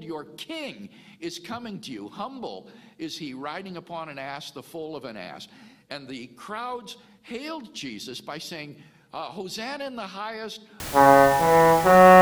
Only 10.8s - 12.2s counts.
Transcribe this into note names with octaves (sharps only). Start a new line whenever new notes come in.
C#3
E3
F#3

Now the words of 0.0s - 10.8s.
your king is coming to you. Humble is he, riding upon an ass, the foal of an ass. And the crowds hailed Jesus by saying, uh, Hosanna in the highest,